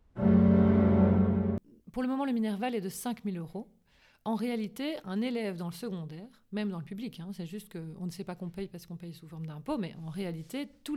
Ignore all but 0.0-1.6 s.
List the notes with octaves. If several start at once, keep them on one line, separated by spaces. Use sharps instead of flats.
F#1 C#2 C#3 F#3 G3 A3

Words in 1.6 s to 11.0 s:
pour le moment, le Minerval est de 5000 euros. En réalité, un élève dans le secondaire, même dans le public, hein, c'est juste qu'on ne sait pas qu'on paye parce qu'on paye sous forme d'impôt, mais en réalité, tous